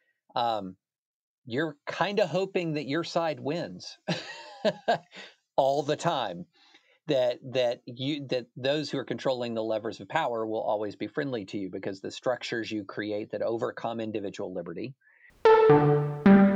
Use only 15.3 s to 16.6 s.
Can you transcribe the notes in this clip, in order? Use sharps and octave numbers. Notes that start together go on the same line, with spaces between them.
A4
D3
G3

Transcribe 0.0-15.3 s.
um, you're kind of hoping that your side wins all the time that that you that those who are controlling the levers of power will always be friendly to you because the structures you create that overcome individual liberty